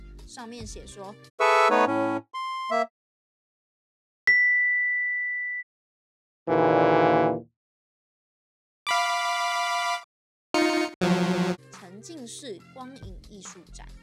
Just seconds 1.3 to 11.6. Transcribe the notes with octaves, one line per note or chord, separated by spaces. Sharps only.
G#4 A4 B4 E5 C#6 E6
A3 B3 D#4 B4 C#5
A2 C#4
C6
A#3 E5
B6
D#2 A#2 D3 E3
F5 B5 D6
D#4 F4 C#7
F3 F#3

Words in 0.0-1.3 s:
上面写说